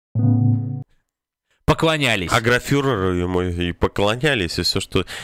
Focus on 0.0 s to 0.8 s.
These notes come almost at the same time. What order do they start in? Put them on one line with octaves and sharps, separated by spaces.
A2 B3 C#3